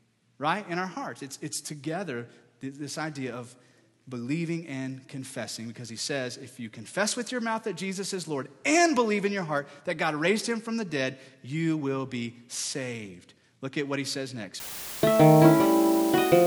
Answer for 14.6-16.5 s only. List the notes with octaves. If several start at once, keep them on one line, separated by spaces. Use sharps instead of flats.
A3 E5
D#3
C#4 E4
G3
F#4 D#5
F3